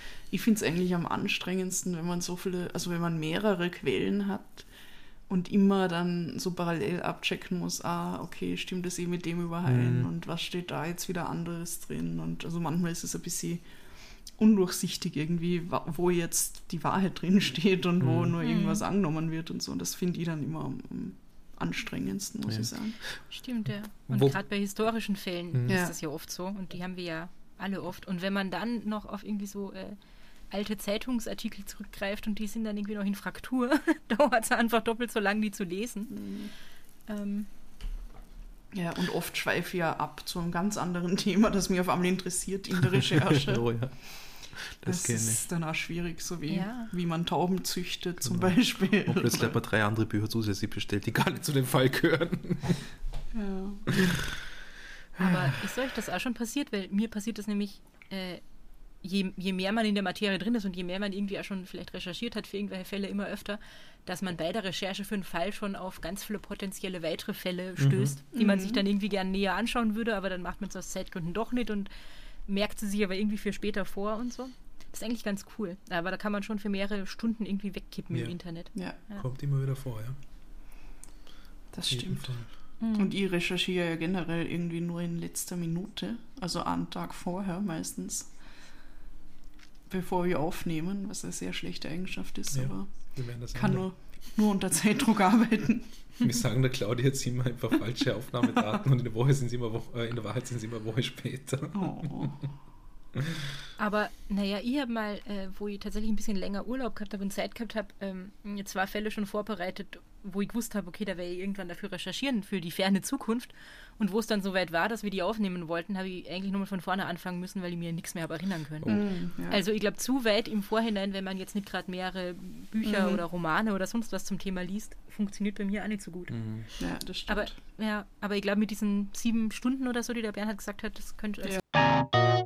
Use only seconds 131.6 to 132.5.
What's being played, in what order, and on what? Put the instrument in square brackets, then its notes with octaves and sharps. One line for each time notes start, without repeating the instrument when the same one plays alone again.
[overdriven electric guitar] D#2 C3 [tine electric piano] D5 G#5 A#5
[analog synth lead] A#2 [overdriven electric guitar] F#4 [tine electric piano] D#5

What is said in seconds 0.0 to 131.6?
ich finde es eigentlich am anstrengendsten, wenn man so viele, also wenn man mehrere Quellen hat und immer dann so parallel abchecken muss, ah, okay, stimmt das eh mit dem überein Mhm. und was steht da jetzt wieder anderes drin und also manchmal ist es ein bisschen undurchsichtig irgendwie, wo jetzt die Wahrheit drin steht und wo Mhm. nur irgendwas angenommen wird und so. Und das finde ich dann immer am, anstrengendsten, muss Ja. ich sagen. Stimmt, ja. Und gerade bei historischen Fällen Mhm. ist das ja oft so. Und die haben wir ja alle oft. Und wenn man dann noch auf irgendwie so äh, alte Zeitungsartikel zurückgreift und die sind dann irgendwie noch in Fraktur, dauert es einfach doppelt so lang, die zu lesen. Ähm, Ja, und oft schweife ich ja ab zu einem ganz anderen Thema, das mich auf einmal interessiert in der Recherche. oh ja. Das, das ist dann auch schwierig, so wie, Ja. wie man Tauben züchtet zum Genau. Beispiel. Und plötzlich hat man drei andere Bücher zusätzlich bestellt, die gar nicht zu dem Fall gehören. ja. aber ist euch das auch schon passiert? Weil mir passiert das nämlich, äh, je, je mehr man in der Materie drin ist und je mehr man irgendwie auch schon vielleicht recherchiert hat für irgendwelche Fälle immer öfter, dass man bei der Recherche für einen Fall schon auf ganz viele potenzielle weitere Fälle stößt, die man sich dann irgendwie gern näher anschauen würde, aber dann macht man es aus Zeitgründen doch nicht und merkt sie sich aber irgendwie für später vor und so. Das ist eigentlich ganz cool. Aber da kann man schon für mehrere Stunden irgendwie wegkippen Ja. im Internet. ja, Ja. Kommt immer wieder vor, ja. das stimmt. Fall. Und ich recherchiere ja generell irgendwie nur in letzter Minute, also einen Tag vorher meistens, bevor wir aufnehmen, was eine sehr schlechte Eigenschaft ist, Ja. aber Wir werden das kann ändern. nur, nur unter Zeitdruck arbeiten. Wir sagen der Claudia jetzt immer einfach falsche Aufnahmedaten und in der Woche sind sie immer Wo äh, in der Wahrheit sind sie immer eine Woche später. Oh. Aber naja, ich habe mal, äh, wo ich tatsächlich ein bisschen länger Urlaub gehabt habe und Zeit gehabt habe, ähm, mir zwei Fälle schon vorbereitet, wo ich gewusst habe, okay, da werde ich irgendwann dafür recherchieren für die ferne Zukunft. Und wo es dann soweit war, dass wir die aufnehmen wollten, habe ich eigentlich nur mal von vorne anfangen müssen, weil ich mir nichts mehr habe erinnern können. Mm, ja. Also ich glaube, zu weit im Vorhinein, wenn man jetzt nicht gerade mehrere Bücher Mhm. oder Romane oder sonst was zum Thema liest, funktioniert bei mir auch nicht so gut. Mhm. ja, das stimmt. Aber ja, aber ich glaube, mit diesen sieben Stunden oder so, die der Bernhard gesagt hat, das könnte als Ja.